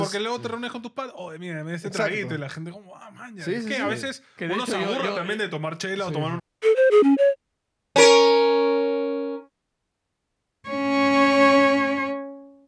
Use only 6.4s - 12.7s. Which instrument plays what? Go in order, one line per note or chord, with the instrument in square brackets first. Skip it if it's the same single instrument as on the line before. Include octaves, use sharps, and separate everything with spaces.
[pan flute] A4
C5
G#4
C#4
C#5
[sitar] C#4 A#4
[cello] C#4 C#5